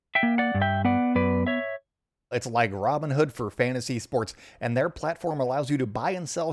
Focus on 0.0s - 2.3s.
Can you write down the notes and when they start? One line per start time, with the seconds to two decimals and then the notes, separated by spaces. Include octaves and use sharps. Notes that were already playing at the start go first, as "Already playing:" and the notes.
0.15 E5 G5
0.23 A#3
0.38 D5 F#5
0.54 G2
0.61 E5 G5
0.85 B3 D5 F#5
1.15 F#2 B4 D5
1.47 C#5 E5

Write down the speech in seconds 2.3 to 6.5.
It's like Robinhood for fantasy sports, and their platform allows you to buy and sell